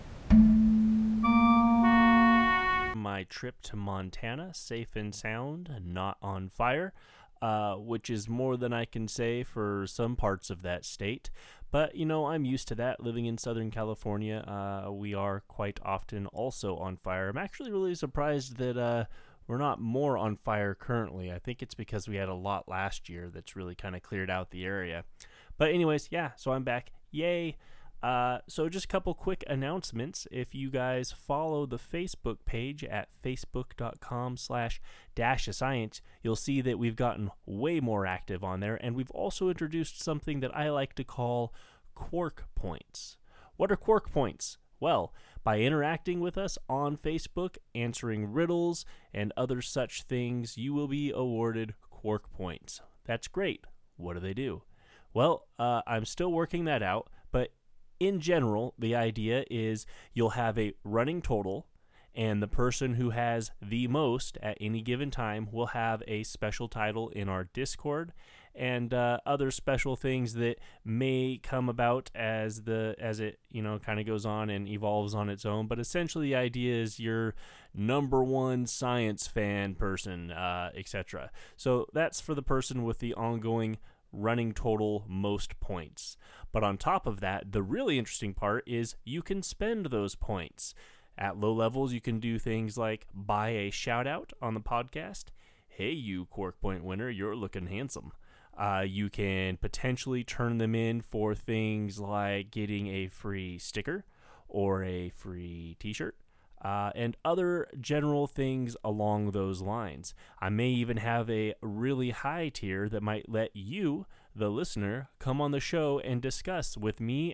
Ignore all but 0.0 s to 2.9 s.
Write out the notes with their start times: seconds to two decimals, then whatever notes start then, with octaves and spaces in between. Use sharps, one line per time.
0.30 A3
1.24 A#3 D6
1.84 F#4